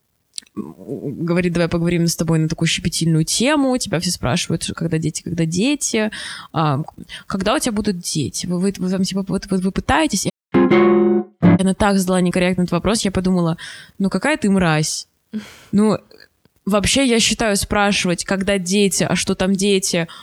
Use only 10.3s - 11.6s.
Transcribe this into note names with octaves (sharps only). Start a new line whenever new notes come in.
G3 C4 F4 G#4
G#3 F4 F#4 C#5
G#2 F3 F#3 D4 E4